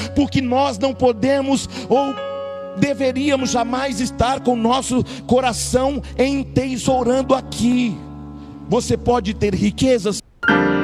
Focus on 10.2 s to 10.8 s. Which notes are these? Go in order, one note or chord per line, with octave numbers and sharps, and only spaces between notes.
F6
F2 D3 G3 A#3 D4 G6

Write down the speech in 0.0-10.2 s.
porque nós não podemos ou deveríamos jamais estar com nosso coração entesourando aqui. Você pode ter riquezas?